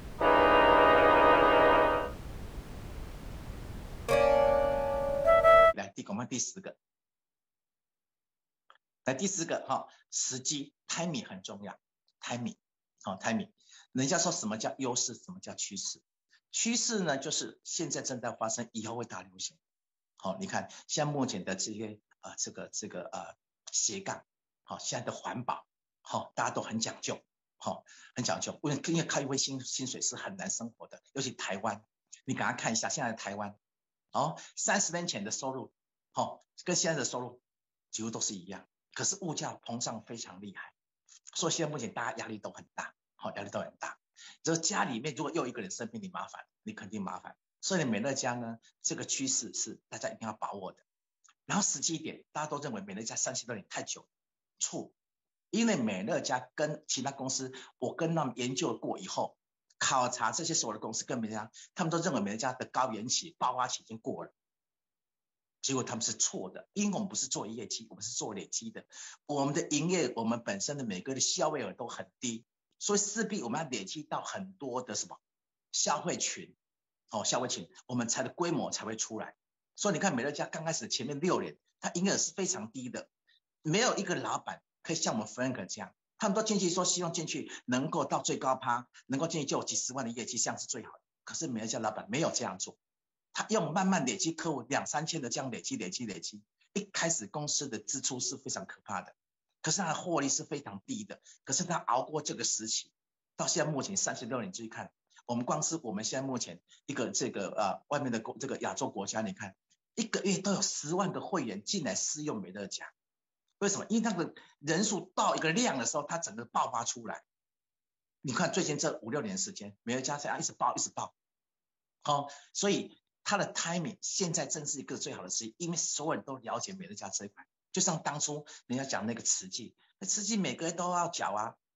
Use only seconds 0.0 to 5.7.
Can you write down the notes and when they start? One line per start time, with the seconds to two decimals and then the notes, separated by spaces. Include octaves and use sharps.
0.21 G2 C#3 E3 A#3 B3 D#4
4.09 A#3 C#4 D4
5.25 E5
5.43 E5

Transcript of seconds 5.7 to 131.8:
来，第恐怕第十个，来第十个哈，时机 timing 很重要，timing 好 timing。人家说什么叫优势，什么叫趋势？趋势呢，就是现在正在发生，以后会大流行。好，你看像目前的这些。啊，这个这个呃斜杠，好，现在的环保，好，大家都很讲究，好，很讲究。为因为靠一份薪薪水是很难生活的，尤其台湾，你赶快看一下现在的台湾，哦，三十年前的收入，好，跟现在的收入几乎都是一样，可是物价膨胀非常厉害，所以现在目前大家压力都很大，好，压力都很大。就是家里面如果又一个人生病，你麻烦，你肯定麻烦。所以美乐家呢，这个趋势是大家一定要把握的。然后实际一点，大家都认为美乐家三十多年太久，错，因为美乐家跟其他公司，我跟他们研究过以后，考察这些所有的公司跟美乐家，他们都认为美乐家的高原期、爆发期已经过了，结果他们是错的，因为我们不是做业绩，我们是做累积的，我们的营业，我们本身的每个的消费额都很低，所以势必我们要累积到很多的什么消费群，哦，消费群，我们才的规模才会出来。所以你看，美乐家刚开始前面六年，它营业额是非常低的，没有一个老板可以像我们 Frank 这样，他们都进去说希望进去能够到最高趴，能够进去就有几十万的业绩，这样是最好的。可是美乐家老板没有这样做，他用慢慢累积客户两三千的这样累积累积累积，一开始公司的支出是非常可怕的，可是他的获利是非常低的。可是他熬过这个时期，到现在目前三十六年，注意看，我们光是我们现在目前一个这个呃外面的国这个亚洲国家，你看。一个月都有十万个会员进来试用美乐家，为什么？因为那个人数到一个量的时候，它整个爆发出来。你看最近这五六年时间，美乐家这样一直爆，一直爆，好，所以它的 timing 现在正是一个最好的时机，因为所有人都了解美乐家这一块，就像当初人家讲那个慈济，那慈济每个月都要缴啊，